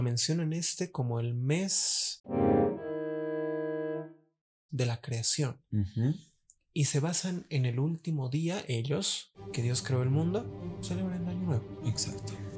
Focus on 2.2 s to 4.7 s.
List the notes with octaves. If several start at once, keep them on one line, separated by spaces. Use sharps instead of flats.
F2 G#2 C#3 G3 A#3 C4
D#3 E4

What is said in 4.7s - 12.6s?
de la creación. Y se basan en el último día, ellos, que Dios creó el mundo, celebran el año nuevo. Exacto.